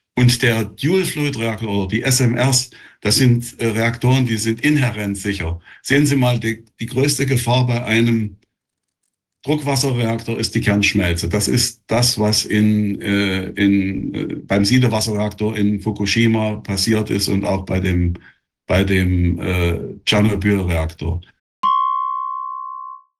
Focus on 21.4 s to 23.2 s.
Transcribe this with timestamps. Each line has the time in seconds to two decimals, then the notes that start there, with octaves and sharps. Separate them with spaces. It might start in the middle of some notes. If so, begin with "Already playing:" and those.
21.63 C6 C#6